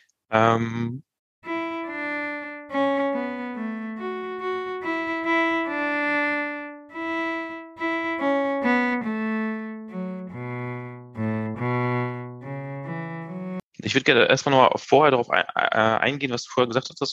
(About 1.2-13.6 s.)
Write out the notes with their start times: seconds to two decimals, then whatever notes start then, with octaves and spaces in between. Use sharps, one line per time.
1.45 E4
1.88 D4
2.72 C#4
3.14 B3
3.55 A3
3.98 F#4
4.40 F#4
4.83 E4
5.25 E4
5.68 D4
6.94 E4
7.78 E4
8.20 C#4
8.63 B3
9.04 A3
9.90 F#3
10.31 B2
11.16 A2
11.58 B2
12.43 C#3
12.84 E3
13.26 F#3